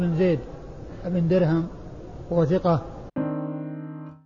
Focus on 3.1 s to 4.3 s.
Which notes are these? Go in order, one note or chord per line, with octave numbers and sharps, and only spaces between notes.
D#3 C4 D4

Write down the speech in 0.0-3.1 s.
بن زيد بن درهم وهو ثقة